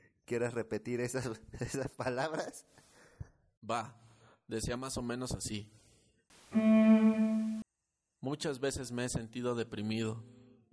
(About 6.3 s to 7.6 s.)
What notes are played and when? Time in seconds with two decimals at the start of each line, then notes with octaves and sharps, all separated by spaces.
6.53 A3